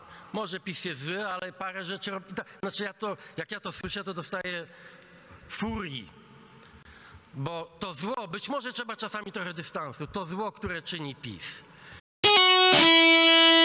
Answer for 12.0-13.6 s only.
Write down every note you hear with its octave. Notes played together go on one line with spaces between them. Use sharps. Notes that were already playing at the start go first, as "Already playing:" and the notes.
G#4
F#4
D4
E4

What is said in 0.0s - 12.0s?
może PiS jest zły, ale parę rzeczy robi. Znaczy ja to, jak ja to słyszę, to dostaję furii. Bo to zło, być może trzeba czasami trochę dystansu, to zło, które czyni PiS,